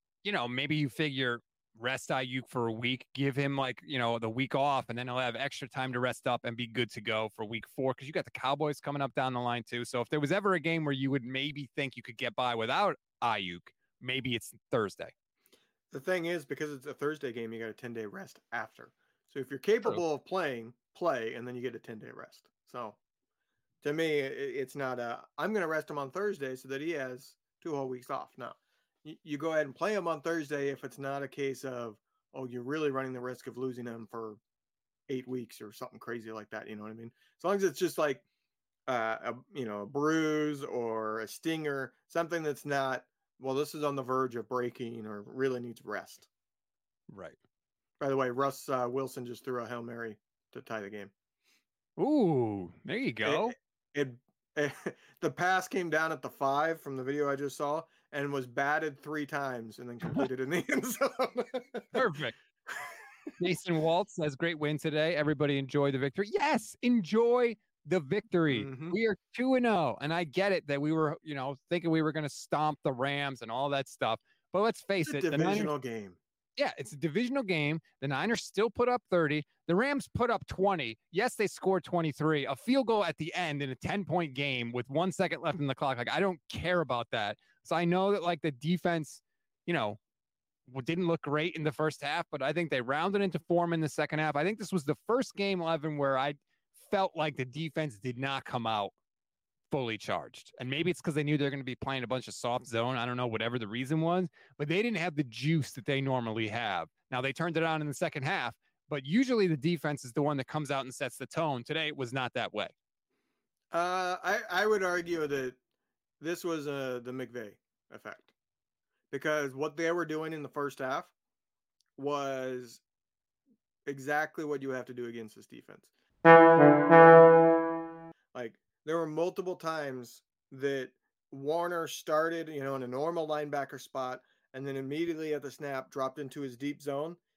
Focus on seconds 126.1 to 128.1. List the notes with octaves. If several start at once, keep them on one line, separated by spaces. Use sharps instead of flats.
E3
D3
E3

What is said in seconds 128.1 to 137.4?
Like there were multiple times that Warner started, you know, in a normal linebacker spot and then immediately at the snap dropped into his deep zone.